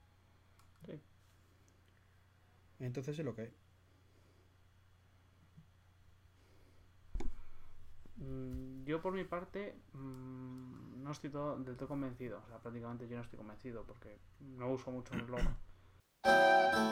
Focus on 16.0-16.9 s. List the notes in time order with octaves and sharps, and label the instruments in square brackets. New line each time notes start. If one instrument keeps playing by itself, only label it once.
[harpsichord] F#3 B3 E4 [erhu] G5
[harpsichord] A3 E4